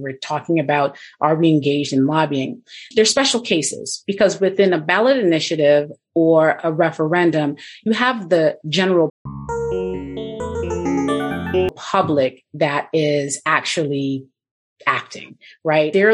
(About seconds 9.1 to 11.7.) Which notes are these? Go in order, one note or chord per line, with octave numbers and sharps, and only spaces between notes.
C#2
C#2 A#4
F#3
C#3
A3
E2 B4
A#4
F3
A4
C#3 G#4
G#4
A3 D5
F#5
F2 G5
A5
F#3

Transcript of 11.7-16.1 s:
public that is actually acting, right? They're